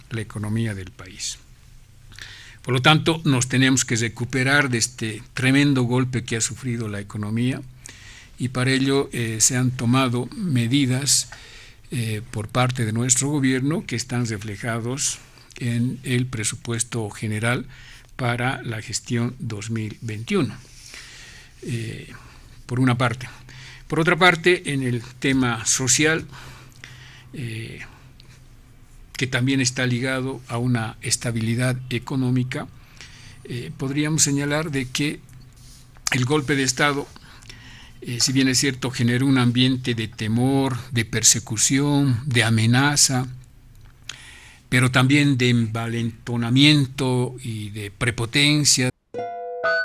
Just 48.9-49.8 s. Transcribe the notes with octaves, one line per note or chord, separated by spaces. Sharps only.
B4 F5
E5 D#6 F#6